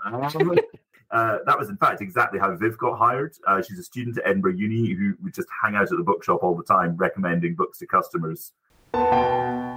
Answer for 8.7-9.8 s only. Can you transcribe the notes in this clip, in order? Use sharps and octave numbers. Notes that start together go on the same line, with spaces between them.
B3 A5
B2 G5